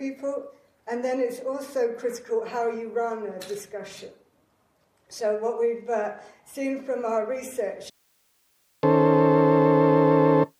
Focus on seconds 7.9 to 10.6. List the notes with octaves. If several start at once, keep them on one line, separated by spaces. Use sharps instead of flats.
D#3 C#4 A4 C5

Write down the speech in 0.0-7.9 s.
people. And then it's also critical how you run a discussion. So, what we've uh, seen from our research